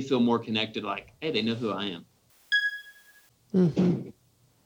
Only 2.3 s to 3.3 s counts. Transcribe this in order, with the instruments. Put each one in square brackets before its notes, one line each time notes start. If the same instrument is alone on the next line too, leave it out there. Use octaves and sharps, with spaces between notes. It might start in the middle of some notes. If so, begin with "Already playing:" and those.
[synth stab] G#6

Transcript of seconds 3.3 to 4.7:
Mm-hmm.